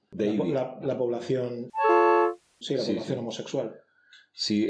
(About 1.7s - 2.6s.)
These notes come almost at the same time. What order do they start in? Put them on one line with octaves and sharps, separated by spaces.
A5 C#5 A4 F4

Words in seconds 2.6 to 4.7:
sí, la Sí, población sí. homosexual? Sí,